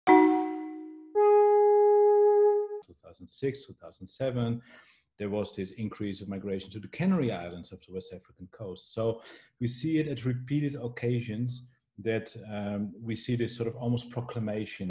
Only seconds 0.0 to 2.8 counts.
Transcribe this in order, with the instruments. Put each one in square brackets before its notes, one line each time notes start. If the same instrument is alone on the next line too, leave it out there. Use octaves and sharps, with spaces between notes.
[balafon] D#4 F#4 F#5
[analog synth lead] G#4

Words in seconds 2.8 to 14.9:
2006, 2007 there was this increase of migration to the Canary Islands of the West African coast. So we see it at repeated occasions that um, we see this sort of almost proclamation